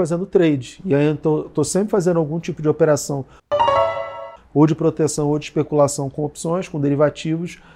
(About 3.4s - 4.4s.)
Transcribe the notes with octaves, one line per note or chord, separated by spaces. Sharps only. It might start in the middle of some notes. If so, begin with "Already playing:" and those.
D5
A#5
C#5
E5